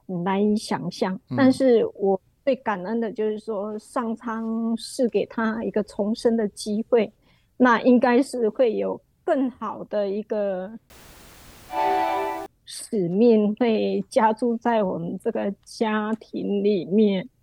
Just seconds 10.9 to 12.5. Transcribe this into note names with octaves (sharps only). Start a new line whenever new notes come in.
E4 G4 D5 F#5 A5